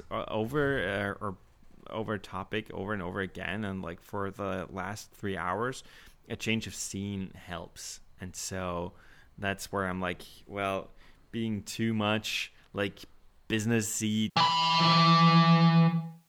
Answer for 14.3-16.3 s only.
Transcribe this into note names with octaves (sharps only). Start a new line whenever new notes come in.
E3 B5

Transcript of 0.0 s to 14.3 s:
uh, over uh, or over topic over and over again, and like for the last three hours, a change of scene helps, and so that's where I'm like, well, being too much like businessy